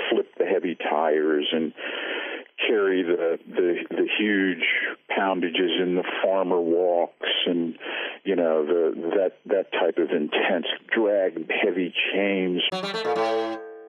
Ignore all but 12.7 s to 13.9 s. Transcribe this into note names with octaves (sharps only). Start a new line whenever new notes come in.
F#3
G3
A3
A#2
A2